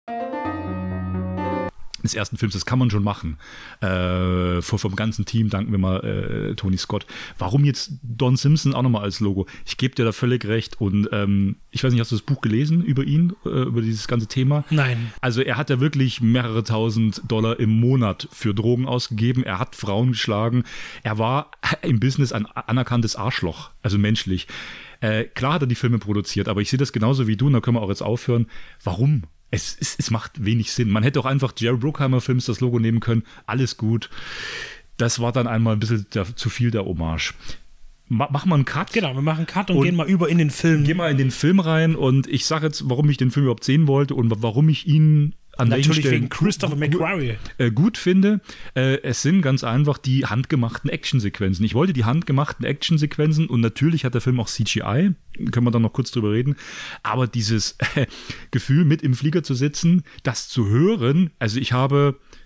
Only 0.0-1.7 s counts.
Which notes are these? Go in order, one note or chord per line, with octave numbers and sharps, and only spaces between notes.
A#3
C4
D4
F#2 D#4
F#3
F#2
F#3
G2 D4
C4
D4